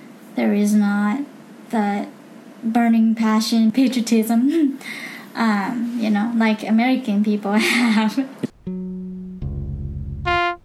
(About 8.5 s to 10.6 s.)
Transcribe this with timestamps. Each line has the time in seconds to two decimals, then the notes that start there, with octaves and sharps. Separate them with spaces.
8.67 F#3
9.42 F1 C#2
10.26 F4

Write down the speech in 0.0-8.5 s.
there is not that burning passion, patriotism, um, you know, like American people have.